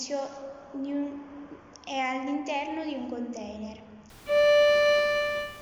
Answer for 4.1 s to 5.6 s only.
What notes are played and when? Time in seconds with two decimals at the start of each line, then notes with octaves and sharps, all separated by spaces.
4.28 D5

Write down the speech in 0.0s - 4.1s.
un è all'interno di un container.